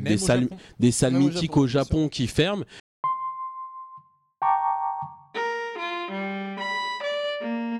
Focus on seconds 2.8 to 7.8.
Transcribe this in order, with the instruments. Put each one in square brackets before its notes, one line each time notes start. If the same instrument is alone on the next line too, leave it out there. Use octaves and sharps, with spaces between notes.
[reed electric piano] C6
G5 A5 A#5 C#6 D6
[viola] A#4
F4
G3
B5
D5
A#3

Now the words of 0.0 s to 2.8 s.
Même des salles Japon. des salles Même au mythiques Japon, au Japon qui ferment